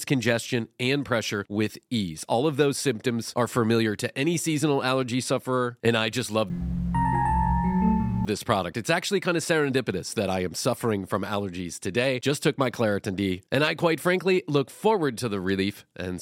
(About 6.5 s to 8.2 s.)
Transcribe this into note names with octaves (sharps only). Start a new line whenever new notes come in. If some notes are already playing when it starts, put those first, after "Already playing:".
Already playing: C3 F3
C2
C2
C3 A#5
A5
F3 G#5
C2 A5
C2
F#3
A3
A#2